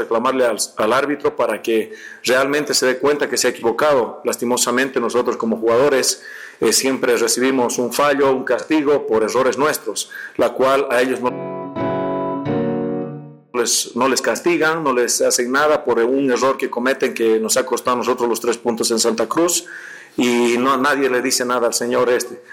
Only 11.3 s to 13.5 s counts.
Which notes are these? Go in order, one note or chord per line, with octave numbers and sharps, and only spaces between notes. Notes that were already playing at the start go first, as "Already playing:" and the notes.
Already playing: C#3 F#3 B3 E4
C#3 F#3 B3 E4
D3 F#3 A#3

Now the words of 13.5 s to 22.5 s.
les, no les castigan, no les hacen nada por un error que cometen que nos ha costado a nosotros los tres puntos en Santa Cruz y no nadie le dice nada al señor este.